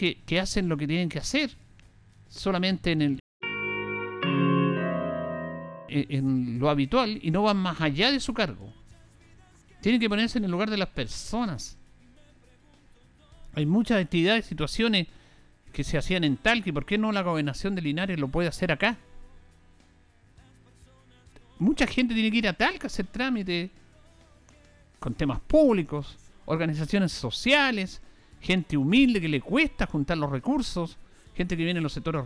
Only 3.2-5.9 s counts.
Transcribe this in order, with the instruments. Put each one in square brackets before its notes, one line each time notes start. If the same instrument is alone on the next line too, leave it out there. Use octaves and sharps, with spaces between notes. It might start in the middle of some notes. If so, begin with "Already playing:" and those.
[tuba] G#1 [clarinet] F#4 [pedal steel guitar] A#4
[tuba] C#3 [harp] F3 [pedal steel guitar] C5 C#5
[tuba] E2 [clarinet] D#5 [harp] E5 B5